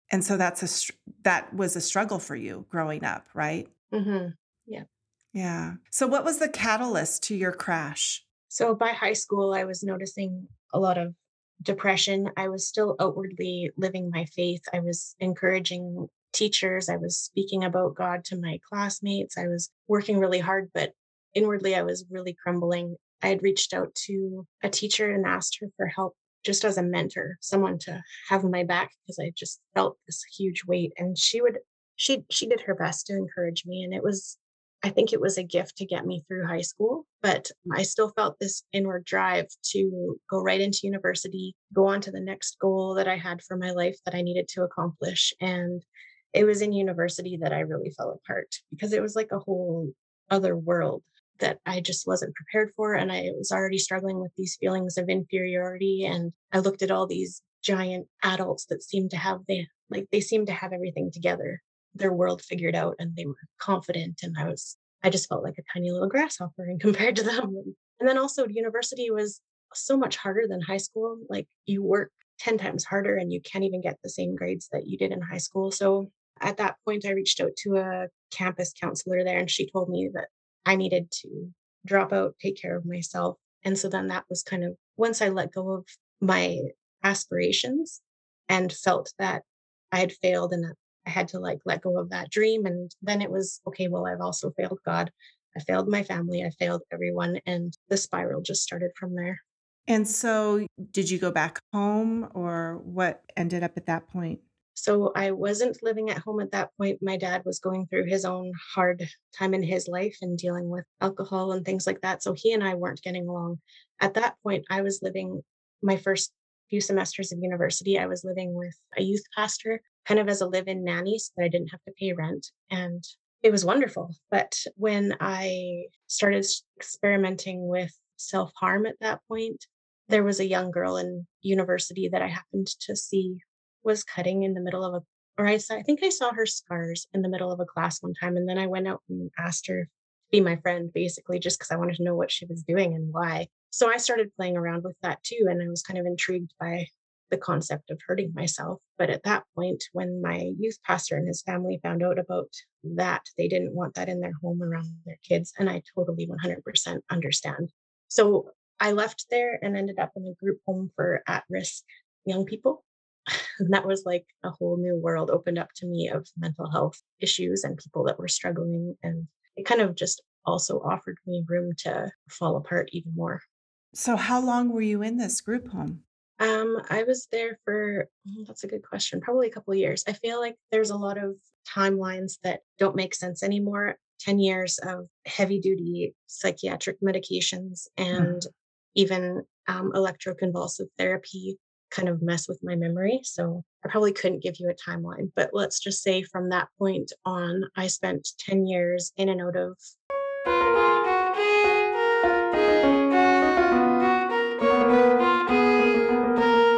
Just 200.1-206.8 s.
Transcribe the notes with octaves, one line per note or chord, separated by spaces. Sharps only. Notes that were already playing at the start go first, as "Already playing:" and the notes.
Already playing: C#5
F4 B4
A#4
F4 G#4
F#4
G#4
F#4
A#4
F4
D#4 G#4
D#4
C#4
F#4
D#4
F4
B3
F#4
A#4
A#3 C#5
B3
A#3
B3 B4
F4
B3 G#4
A#3
A#3
B3
A#3
A#3 A#4
A#3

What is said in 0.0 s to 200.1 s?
And so that's a that was a struggle for you growing up, right? Mm-hmm. Yeah. Yeah. So what was the catalyst to your crash? So by high school, I was noticing a lot of depression. I was still outwardly living my faith. I was encouraging teachers. I was speaking about God to my classmates. I was working really hard, but inwardly I was really crumbling. I had reached out to a teacher and asked her for help just as a mentor, someone to have my back because I just felt this huge weight. And she would, she, she did her best to encourage me. And it was, I think it was a gift to get me through high school, but I still felt this inward drive to go right into university, go on to the next goal that I had for my life that I needed to accomplish. And it was in university that I really fell apart because it was like a whole other world that I just wasn't prepared for. And I was already struggling with these feelings of inferiority. And I looked at all these giant adults that seemed to have they like they seemed to have everything together, their world figured out, and they were confident. And I was I just felt like a tiny little grasshopper in compared to them. And then also university was so much harder than high school. Like you work 10 times harder and you can't even get the same grades that you did in high school. So at that point, I reached out to a campus counselor there, and she told me that I needed to drop out, take care of myself. And so then that was kind of once I let go of my aspirations and felt that I had failed and I had to like let go of that dream. And then it was okay, well, I've also failed God. I failed my family. I failed everyone. And the spiral just started from there. And so, did you go back home or what ended up at that point? So I wasn't living at home at that point. My dad was going through his own hard time in his life and dealing with alcohol and things like that. So he and I weren't getting along. At that point, I was living my first few semesters of university. I was living with a youth pastor, kind of as a live in nanny, so that I didn't have to pay rent. And it was wonderful. But when I started experimenting with self harm at that point, there was a young girl in university that I happened to see was cutting in the middle of a, or I saw, I think I saw her scars in the middle of a class one time. And then I went out and asked her to be my friend, basically, just because I wanted to know what she was doing and why. So I started playing around with that too. And I was kind of intrigued by the concept of hurting myself. But at that point, when my youth pastor and his family found out about that, they didn't want that in their home around their kids. And I totally 100% understand. So I left there and ended up in a group home for at risk young people. And that was like a whole new world opened up to me of mental health issues and people that were struggling. And it kind of just also offered me room to fall apart even more. So, how long were you in this group home? Um, I was there for oh, that's a good question, probably a couple of years. I feel like there's a lot of timelines that don't make sense anymore. 10 years of heavy duty psychiatric medications and mm. even um, electroconvulsive therapy kind of mess with my memory. So I probably couldn't give you a timeline, but let's just say from that point on, I spent 10 years in and out of